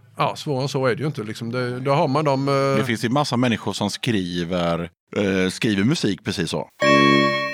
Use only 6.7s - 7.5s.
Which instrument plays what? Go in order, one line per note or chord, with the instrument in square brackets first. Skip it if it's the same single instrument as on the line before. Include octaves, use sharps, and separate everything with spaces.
[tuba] C#2 [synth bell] D5 [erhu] C#6 [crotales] A#6 D7 E7